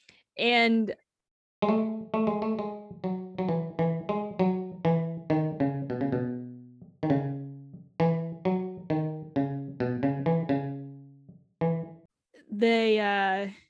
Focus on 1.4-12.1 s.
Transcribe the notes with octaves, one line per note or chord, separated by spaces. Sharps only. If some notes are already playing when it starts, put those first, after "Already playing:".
G#3
A3
A3
G#3
A3
G#3
F#3
F#3
E3
E3
G#3
F#3
E3
D#3
C#3
B2
C#3
B2
D#3
C#3
E3
F#3
D#3
C#3
B2
C#3
E3
C#3
E3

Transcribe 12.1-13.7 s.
they uh